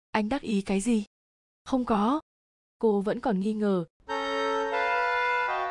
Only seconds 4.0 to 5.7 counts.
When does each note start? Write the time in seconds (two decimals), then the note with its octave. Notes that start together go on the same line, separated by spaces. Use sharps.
4.09 C#4 A4 A#5 G6
4.72 B4 F5 A5
5.48 F#4 D#5 G5